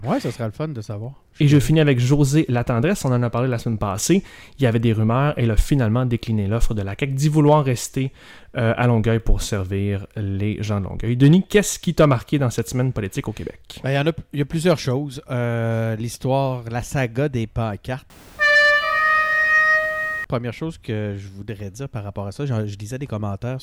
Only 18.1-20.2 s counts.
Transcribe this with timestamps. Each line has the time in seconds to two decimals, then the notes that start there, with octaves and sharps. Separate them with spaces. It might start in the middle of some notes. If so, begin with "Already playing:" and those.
18.40 D5
18.83 D#5